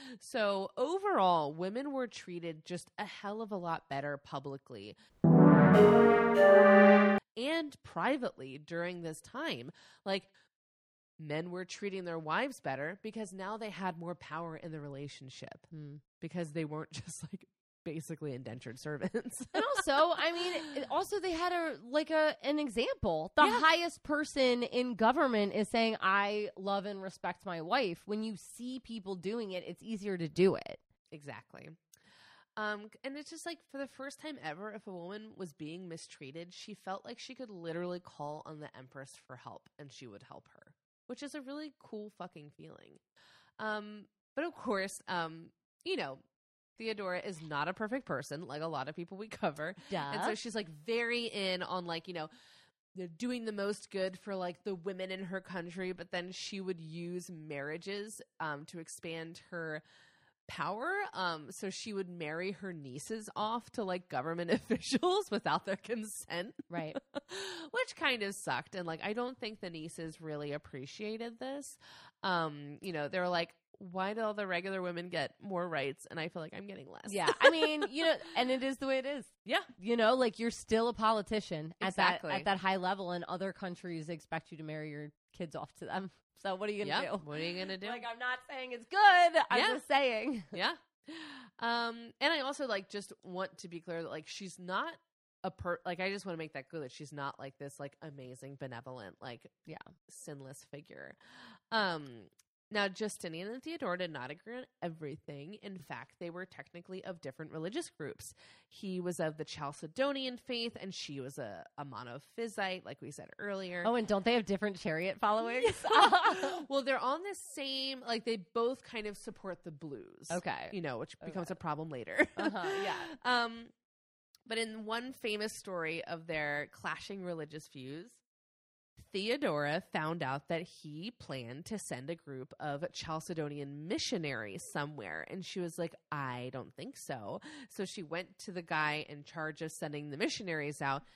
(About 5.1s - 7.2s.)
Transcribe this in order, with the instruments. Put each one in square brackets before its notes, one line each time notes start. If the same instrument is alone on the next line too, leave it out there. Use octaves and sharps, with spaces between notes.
[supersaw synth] F#2 D3 [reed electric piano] E3 G3 B3
[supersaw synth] A#3 [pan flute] G#4 [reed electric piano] D#5
[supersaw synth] G#3 G4 [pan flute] D5